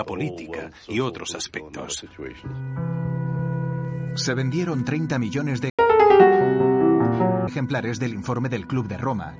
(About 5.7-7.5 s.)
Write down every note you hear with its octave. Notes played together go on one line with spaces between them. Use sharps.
A#4
A4
G#4
G4
G3 F#4
C3
C3
E3
A#2
F#3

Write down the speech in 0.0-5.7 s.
política y otros aspectos. Se vendieron 30 millones de